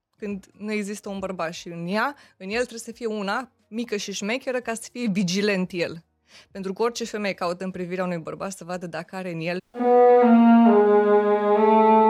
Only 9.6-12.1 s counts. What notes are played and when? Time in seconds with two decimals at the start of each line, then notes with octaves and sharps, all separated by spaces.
9.77 B3
10.22 A#3
10.66 G#3
11.56 A3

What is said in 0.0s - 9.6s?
Când nu există un bărbat și în ea, în el trebuie să fie una mică și șmecheră ca să fie vigilent el. Pentru că orice femeie caută în privirea unui bărbat să vadă dacă are în el